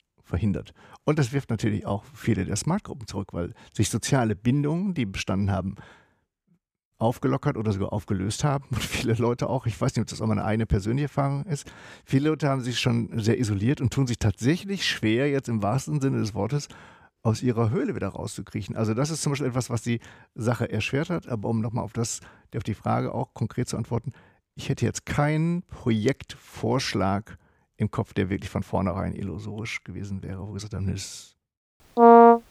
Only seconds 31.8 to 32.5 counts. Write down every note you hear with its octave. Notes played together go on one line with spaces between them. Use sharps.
A#3